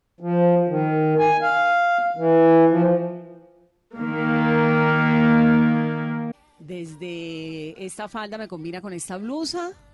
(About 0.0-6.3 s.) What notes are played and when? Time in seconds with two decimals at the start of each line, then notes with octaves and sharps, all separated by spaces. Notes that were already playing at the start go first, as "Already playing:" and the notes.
0.20 F3
0.68 D#3
1.18 G#5
1.42 F5
2.17 E3
2.69 F3
3.96 D#3 A#3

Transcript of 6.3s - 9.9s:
Desde esta falda me combina con esta blusa,